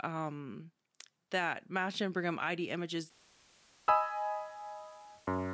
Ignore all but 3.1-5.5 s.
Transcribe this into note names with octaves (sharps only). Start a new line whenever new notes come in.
D#5 G#5 B5 D#6 E6
F#2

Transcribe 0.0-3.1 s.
um, that Match and Brigham ID images